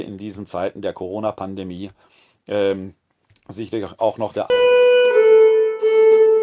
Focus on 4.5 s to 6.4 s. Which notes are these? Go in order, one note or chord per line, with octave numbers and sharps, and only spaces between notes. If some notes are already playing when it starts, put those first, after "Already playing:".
Already playing: B4
A4
A4